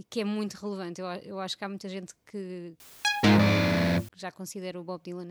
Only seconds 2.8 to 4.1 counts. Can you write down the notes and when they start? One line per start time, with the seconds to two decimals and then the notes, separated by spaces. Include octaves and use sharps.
3.05 G#5
3.24 G#2 F4 A#4
3.37 F2 D5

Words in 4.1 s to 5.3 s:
já considera o Bob Dylan